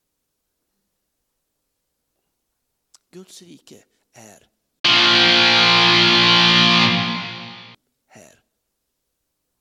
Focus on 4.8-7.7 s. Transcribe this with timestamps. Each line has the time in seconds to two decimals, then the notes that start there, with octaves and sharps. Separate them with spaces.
4.85 A#2 F3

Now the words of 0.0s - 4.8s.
Guds rike är